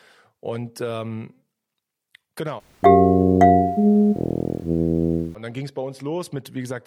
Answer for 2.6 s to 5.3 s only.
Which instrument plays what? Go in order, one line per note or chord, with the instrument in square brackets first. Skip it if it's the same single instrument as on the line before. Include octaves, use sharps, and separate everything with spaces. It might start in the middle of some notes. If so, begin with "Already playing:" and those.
[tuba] F#2 [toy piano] G4 F5
[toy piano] F5
[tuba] G#3
E1
E2